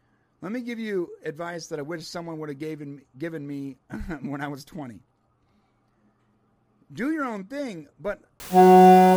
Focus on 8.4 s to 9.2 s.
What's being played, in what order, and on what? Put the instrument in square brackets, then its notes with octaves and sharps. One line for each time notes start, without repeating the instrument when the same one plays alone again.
[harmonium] F#3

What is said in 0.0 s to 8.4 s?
Let me give you advice that I wish someone would have given given me when I was 20. Do your own thing, but